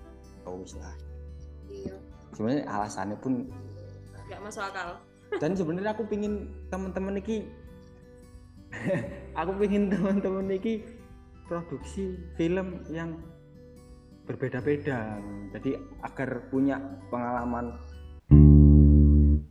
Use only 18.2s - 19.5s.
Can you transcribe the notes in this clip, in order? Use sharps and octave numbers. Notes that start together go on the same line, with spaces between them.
D2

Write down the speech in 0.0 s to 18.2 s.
oh lah iya. sebenarnya alasannya pun nggak masuk akal dan sebenarnya aku pingin teman-teman ini aku pingin teman-teman ini produksi film yang berbeda-beda. Jadi agar punya pengalaman